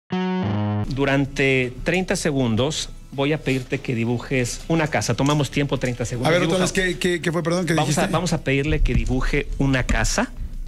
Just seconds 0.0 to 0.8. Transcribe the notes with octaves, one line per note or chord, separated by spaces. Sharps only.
F#3
G#2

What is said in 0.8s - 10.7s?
Durante 30 segundos voy a pedirte que dibujes una casa. Tomamos tiempo 30 segundos. A ver, vez, ¿qué, qué- qué fue? Perdón, ¿qué vamos, a, vamos a pedirle que dibuje una casa